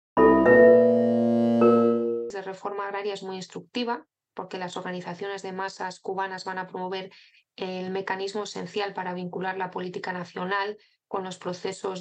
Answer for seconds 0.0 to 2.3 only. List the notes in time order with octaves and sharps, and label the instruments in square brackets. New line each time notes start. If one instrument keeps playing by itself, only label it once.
[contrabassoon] C2 [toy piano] A4 E5 B5
[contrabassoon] A#2 [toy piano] B4 E5
[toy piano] A#4